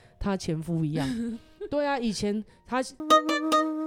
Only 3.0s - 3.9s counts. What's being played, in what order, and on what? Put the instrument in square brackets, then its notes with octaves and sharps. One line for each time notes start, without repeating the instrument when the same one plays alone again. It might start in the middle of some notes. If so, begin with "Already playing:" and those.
Already playing: [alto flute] D#4
[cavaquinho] D#5
D5
D#5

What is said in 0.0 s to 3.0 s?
他前夫一样，对啊，以前他